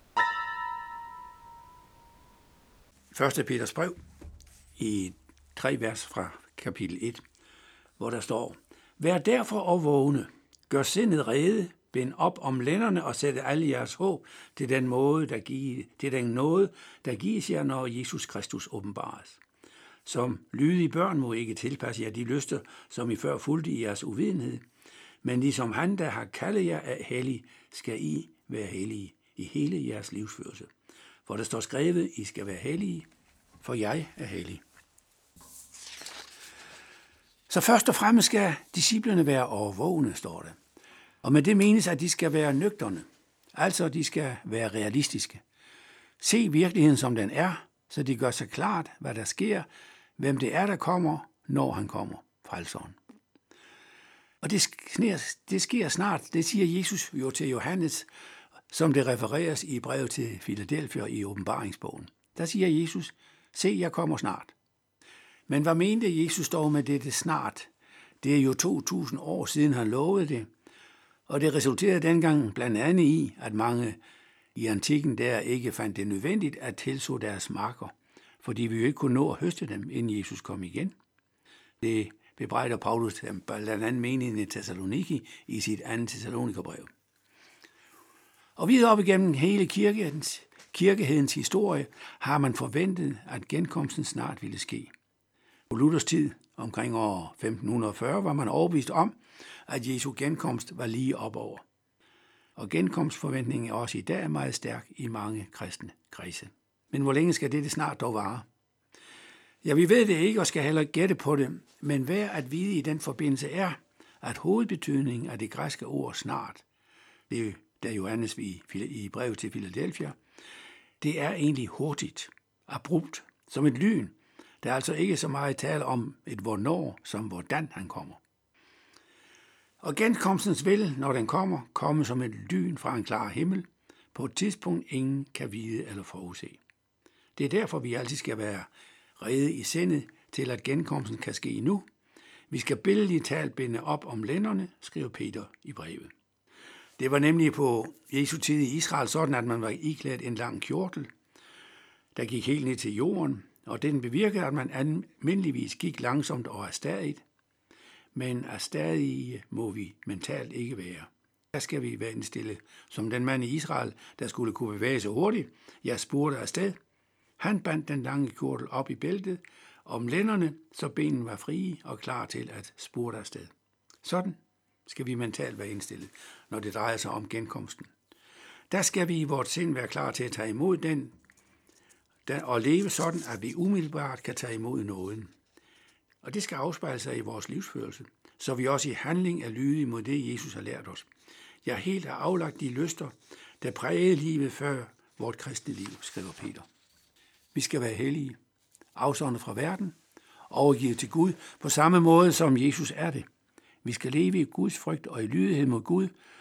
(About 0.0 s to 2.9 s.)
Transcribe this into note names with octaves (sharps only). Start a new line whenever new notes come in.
A#5 B5 E6 A6 A#6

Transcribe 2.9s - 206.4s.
1. Peters brev i 3 vers fra kapitel 1, hvor der står, Vær derfor og vågne, gør sindet rede, bind op om lænderne og sætte alle jeres håb til den måde, der give, til den nåde, der gives jer, når Jesus Kristus åbenbares. Som lydige børn må I ikke tilpasse jer de lyster, som I før fulgte i jeres uvidenhed, men ligesom han, der har kaldet jer af hellig, skal I være hellige i hele jeres livsførelse. For der står skrevet, I skal være hellige, for jeg er hellig. Så først og fremmest skal disciplene være overvågne, står det. Og med det menes, at de skal være nøgterne. Altså, de skal være realistiske. Se virkeligheden, som den er, så de gør sig klart, hvad der sker, hvem det er, der kommer, når han kommer, frelseren. Og det sker, det sker snart, det siger Jesus jo til Johannes, som det refereres i brevet til Philadelphia i åbenbaringsbogen. Der siger Jesus, se, jeg kommer snart. Men hvad mente Jesus dog med dette snart? Det er jo 2000 år siden han lovede det, og det resulterede dengang blandt andet i, at mange i antikken der ikke fandt det nødvendigt at tilså deres marker, fordi vi jo ikke kunne nå at høste dem, inden Jesus kom igen. Det bebrejder Paulus blandt andet meningen i Thessaloniki i sit andet Thessalonikerbrev. Og videre op igennem hele kirkens, kirkehedens historie har man forventet, at genkomsten snart ville ske. På Luthers tid, omkring år 1540, var man overbevist om, at Jesu genkomst var lige op over. Og genkomstforventningen er også i dag meget stærk i mange kristne kredse. Men hvor længe skal det snart dog vare? Ja, vi ved det ikke og skal heller gætte på det, men værd at vide i den forbindelse er, at hovedbetydningen af det græske ord snart, det der Johannes vi i brevet til Philadelphia, det er egentlig hurtigt, abrupt, som et lyn. Der er altså ikke så meget tale om et hvornår, som hvordan han kommer. Og genkomstens vil, når den kommer, komme som et lyn fra en klar himmel, på et tidspunkt ingen kan vide eller forudse. Det er derfor, vi altid skal være rede i sindet til, at genkomsten kan ske nu. Vi skal billedligt talt binde op om lænderne, skriver Peter i brevet. Det var nemlig på Jesu tid i Israel sådan, at man var iklædt en lang kjortel, der gik helt ned til jorden, og den bevirkede, at man almindeligvis gik langsomt og erstadigt, men er stadig må vi mentalt ikke være. Der skal vi være indstillet, som den mand i Israel, der skulle kunne bevæge sig hurtigt. Jeg spurgte afsted. Han bandt den lange kjortel op i bæltet om lænderne, så benene var frie og klar til at spurte afsted. Sådan skal vi mentalt være indstillet, når det drejer sig om genkomsten. Der skal vi i vores sind være klar til at tage imod den, og leve sådan, at vi umiddelbart kan tage imod nåden. Og det skal afspejle sig i vores livsførelse, så vi også i handling er lydige mod det, Jesus har lært os. Jeg helt har aflagt de lyster, der prægede livet før vort kristne liv, skriver Peter. Vi skal være hellige, afsondret fra verden, overgivet til Gud på samme måde, som Jesus er det– vi skal leve i Guds frygt og i lydighed mod Gud,